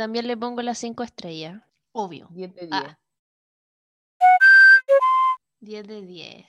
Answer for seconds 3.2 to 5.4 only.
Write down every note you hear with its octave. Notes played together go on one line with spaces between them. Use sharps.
F#5
G6
C#5
C6